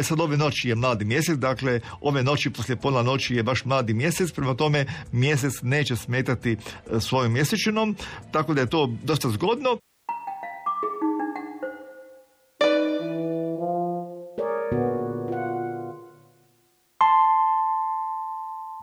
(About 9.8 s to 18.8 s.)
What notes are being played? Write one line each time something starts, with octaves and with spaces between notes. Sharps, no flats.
A#5
G5
F5
D6
G#4
D#4
D4
F#5
C5
D#4 B4 D5
E3
F3
G#4 A#4 C#5 D5
A#2 D3 B3 F#4
F4 F#5
A5 C6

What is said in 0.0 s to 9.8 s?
sad ove noći je mladi mjesec, dakle ove noći poslije pola noći je baš mladi mjesec, prema tome mjesec neće smetati e, svojom mjesečinom, tako da je to dosta zgodno,